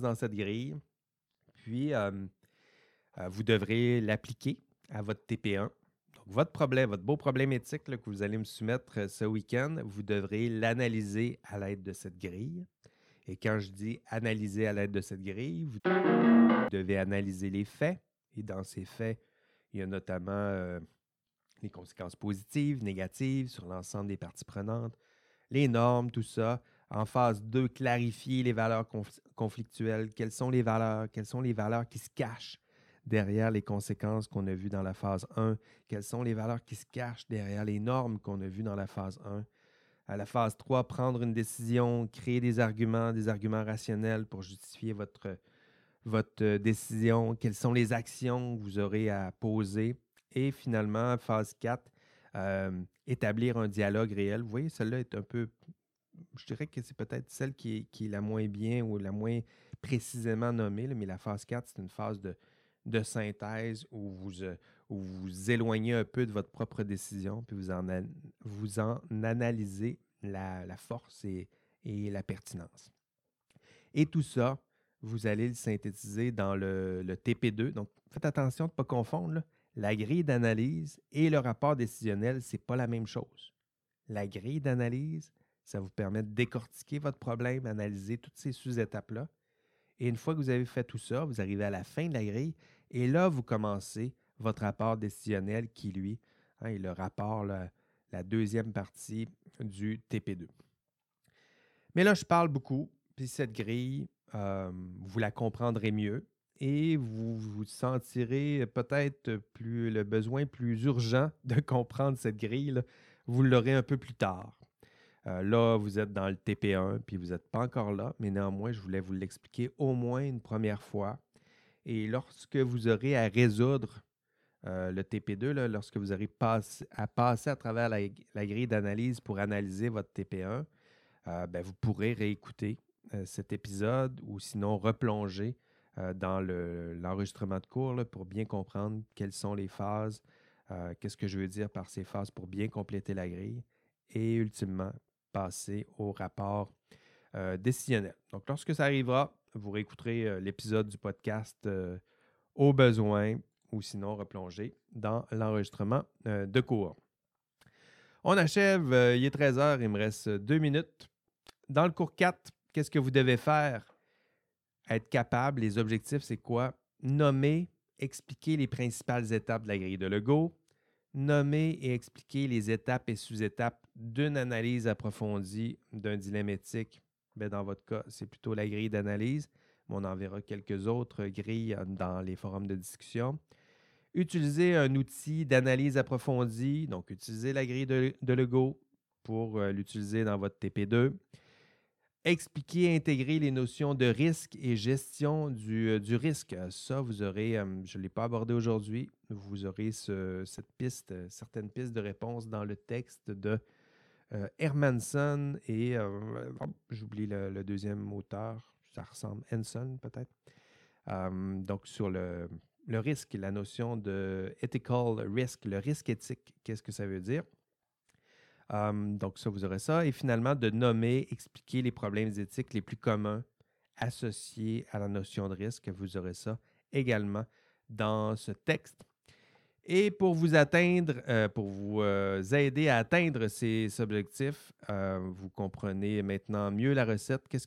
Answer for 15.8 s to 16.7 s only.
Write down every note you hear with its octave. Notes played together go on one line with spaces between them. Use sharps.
F#3 G3
D#3 F#3 A#3
G2 B2 A#3 E4
C2 B2 A3 B3 C5 D5